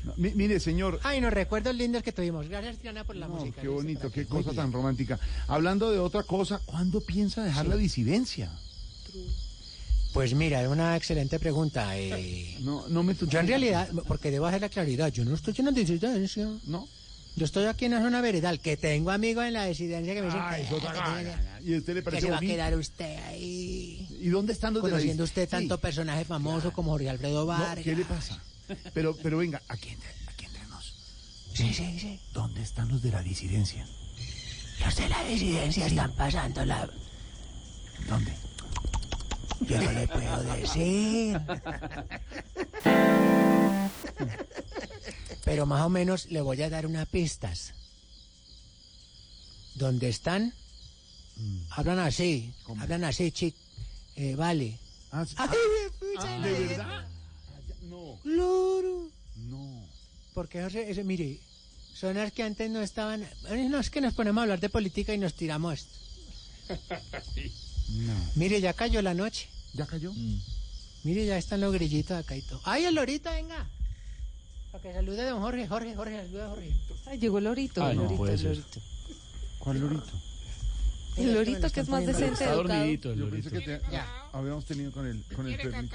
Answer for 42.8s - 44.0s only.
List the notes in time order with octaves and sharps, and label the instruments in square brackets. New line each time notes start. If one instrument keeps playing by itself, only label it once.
[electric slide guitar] E3 A3 C4 [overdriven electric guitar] G3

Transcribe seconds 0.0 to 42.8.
No, mi- mire, señor. Ay, nos recuerdos lindos que tuvimos. Gracias, Triana, por la No, música. qué bonito, qué cosa tan romántica. Hablando de otra cosa, ¿cuándo piensa dejar la disidencia? Pues mira, es una excelente pregunta. eh. No, no me Yo en realidad, porque debo hacer la claridad, yo no estoy en disidencia. No. Yo estoy aquí en la zona veredal, que tengo amigos en la disidencia que me dicen Ay, que, es otra que- gana. ¿Y usted le que parece se va a quedar usted ahí. ¿Y dónde están los Conociendo usted tanto Sí. personaje famoso como Jorge Alfredo No, Vargas. ¿Qué le pasa? Pero, pero venga, aquí entre, aquí entre nos. Sí, sí, sí. ¿Dónde están los de la disidencia? Los de la disidencia están pasando la... ¿Dónde? Yo no le puedo decir.